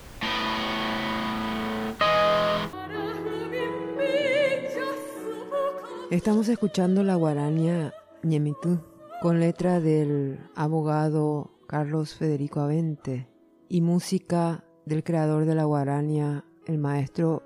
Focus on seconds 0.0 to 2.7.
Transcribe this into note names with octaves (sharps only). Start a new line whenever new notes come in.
A2 B3
E3 G#3 D#5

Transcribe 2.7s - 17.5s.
Estamos escuchando la guaraña Ñemitú con letra del abogado Carlos Federico Avente y música del creador de la guaraña, el maestro